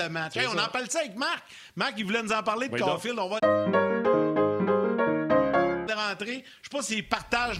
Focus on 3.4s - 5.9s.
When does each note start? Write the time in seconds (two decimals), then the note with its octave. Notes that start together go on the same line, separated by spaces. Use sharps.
3.42 G#2 C5 D#5
3.66 G3
3.73 A#4 C#5
3.90 A#3
4.04 G#4 C5
4.13 D#3
4.36 G#2 G#4 C5
4.60 G3
4.67 G#4 C5
4.83 A#3
4.98 A#4 C#5
5.06 D#3
5.29 C#2 C5 D#5
5.53 F3 C#5 F5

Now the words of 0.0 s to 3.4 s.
le match. on en parle ça avec Marc? Marc, il voulait nous en parler de Caulfield. On va